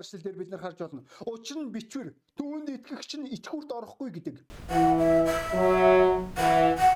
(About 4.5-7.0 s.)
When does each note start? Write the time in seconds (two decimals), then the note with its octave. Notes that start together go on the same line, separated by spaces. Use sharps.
4.70 E3 F#5
4.99 E5
5.26 E5
5.54 F#3
6.37 E3 F#5
6.78 F#5